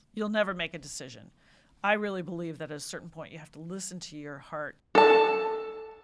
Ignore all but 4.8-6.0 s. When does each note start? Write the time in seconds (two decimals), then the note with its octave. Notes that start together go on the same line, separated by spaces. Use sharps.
4.95 A4 A5